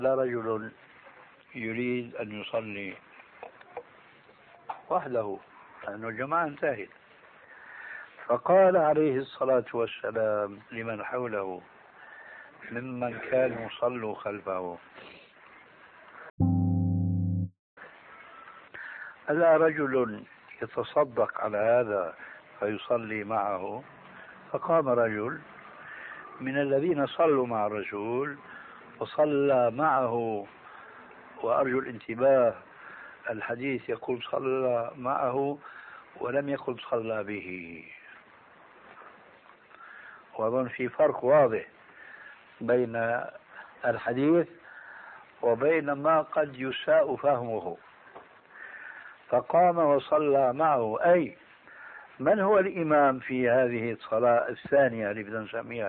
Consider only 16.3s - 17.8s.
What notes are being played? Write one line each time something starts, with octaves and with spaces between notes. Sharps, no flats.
G2 F3 C4